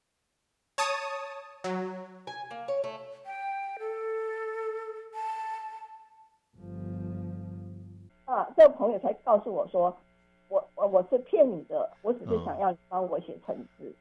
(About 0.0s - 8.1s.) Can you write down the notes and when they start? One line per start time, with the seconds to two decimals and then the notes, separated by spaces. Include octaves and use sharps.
0.78 C#5 A5 D#6
1.64 F#3
2.27 G#5
2.51 A#3
2.68 C#5
2.84 A3
3.26 G5
3.79 A4
5.14 A5
6.57 G1 F3